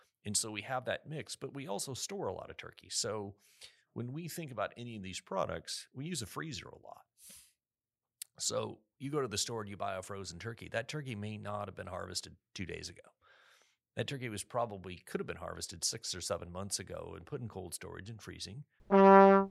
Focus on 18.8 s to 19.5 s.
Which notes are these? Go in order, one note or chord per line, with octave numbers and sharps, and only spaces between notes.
G3